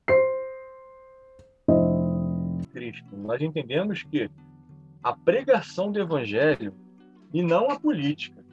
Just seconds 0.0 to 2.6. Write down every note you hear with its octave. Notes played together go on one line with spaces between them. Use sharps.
C5 C7
F1 C4 D4 E4 D#5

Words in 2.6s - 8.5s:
Cristo. Nós entendemos que a pregação do Evangelho e não a política,